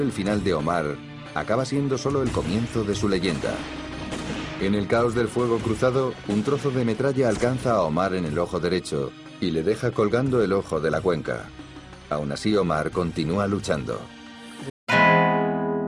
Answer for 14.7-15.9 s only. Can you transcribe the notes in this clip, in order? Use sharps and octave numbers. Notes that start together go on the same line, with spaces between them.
E2 G#3 C4 F#4 B4 F5